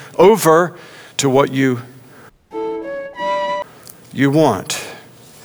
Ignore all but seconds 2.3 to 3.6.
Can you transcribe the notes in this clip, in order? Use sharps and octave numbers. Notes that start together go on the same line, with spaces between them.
E4 A4
C#5
D5 B5